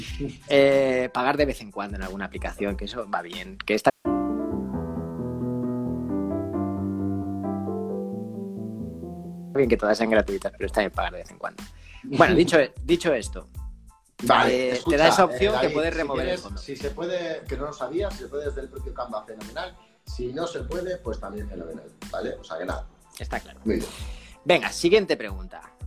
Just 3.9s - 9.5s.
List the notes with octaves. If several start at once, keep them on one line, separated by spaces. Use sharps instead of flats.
C2 D4 F4
A3
E4
C2
E2
E2
B2
B2
B2
E2
G3 D4
G2 E4
G2 D4 F4
G2
G2
G2
G3 E4 G4
G3 F4 A4
G3 G4 B4
A2
G3
A2
E2
F3
F3